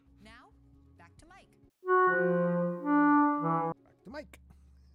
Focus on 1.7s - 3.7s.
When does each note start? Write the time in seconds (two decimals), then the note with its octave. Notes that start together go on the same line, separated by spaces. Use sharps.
1.85 F#4
2.09 F3
2.80 D4
3.40 E3